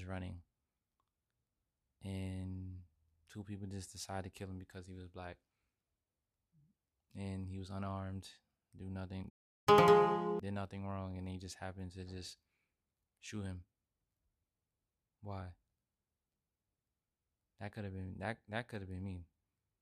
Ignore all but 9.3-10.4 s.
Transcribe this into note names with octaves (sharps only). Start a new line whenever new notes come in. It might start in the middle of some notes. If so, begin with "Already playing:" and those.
G#3
F3
G#3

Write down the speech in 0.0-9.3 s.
running, and two people just decided to kill him because he was black, and he was unarmed, do nothing,